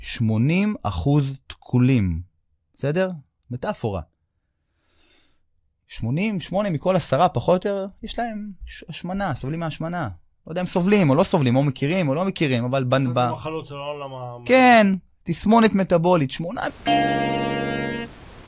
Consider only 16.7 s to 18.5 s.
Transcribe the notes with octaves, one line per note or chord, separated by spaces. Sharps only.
C#2 A#3 D4 F5 G7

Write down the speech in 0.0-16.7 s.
80 אחוז תקולים, בסדר? מטאפורה. 80, 8 מכל עשרה, פחות או יותר, יש להם השמנה, סובלים מהשמנה. לא יודע אם סובלים או לא סובלים, או מכירים או לא מכירים, אבל... זה מחלות של העולם... כן, תסמונת מטאבולית, 8